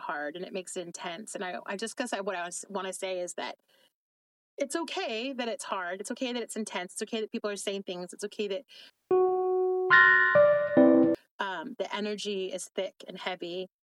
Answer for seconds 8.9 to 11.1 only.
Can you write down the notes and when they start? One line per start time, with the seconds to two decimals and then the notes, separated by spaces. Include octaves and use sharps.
9.11 F#4
9.90 C6 F6 F#6 A6 A#6
10.35 D5
10.77 C4 E4 B4 D5